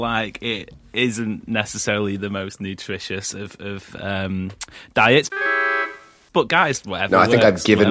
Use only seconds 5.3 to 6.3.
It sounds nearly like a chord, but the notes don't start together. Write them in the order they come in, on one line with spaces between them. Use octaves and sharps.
G4 G#4 C#5 E4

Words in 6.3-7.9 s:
but guys, whatever. No, I think works, I've given